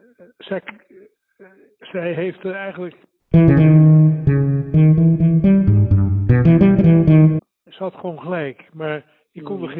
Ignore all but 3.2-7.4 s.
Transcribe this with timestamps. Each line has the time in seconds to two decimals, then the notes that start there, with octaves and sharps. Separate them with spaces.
3.34 E3
3.48 C#3
3.57 D#3
4.27 C#3
4.74 D#3
4.98 E3
5.20 E3
5.44 G3
5.67 G#2
5.91 G2
6.29 B2
6.45 E3
6.61 G3
6.78 G3
6.84 E3
7.07 D#3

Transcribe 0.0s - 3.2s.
zij, zij heeft er eigenlijk,